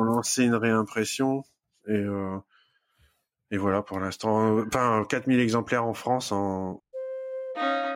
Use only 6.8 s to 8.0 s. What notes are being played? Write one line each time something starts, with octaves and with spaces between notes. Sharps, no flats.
C5
C#4 D#4 F5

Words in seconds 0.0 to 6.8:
lancé une réimpression et euh, et voilà pour l'instant. Enfin, 4000 exemplaires en France. En,